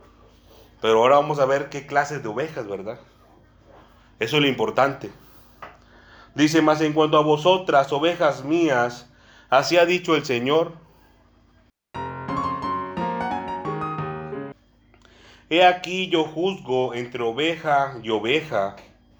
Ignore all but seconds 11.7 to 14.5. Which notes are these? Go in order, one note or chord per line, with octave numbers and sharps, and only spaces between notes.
F1 A#5
F2 C#3 C6
C#6
C6
F#2 C6
F3 A#3 A#5
F#5
F#2 G#5
A#5
D#3 G#3 C#6
D#6
D#2
C#3 G#3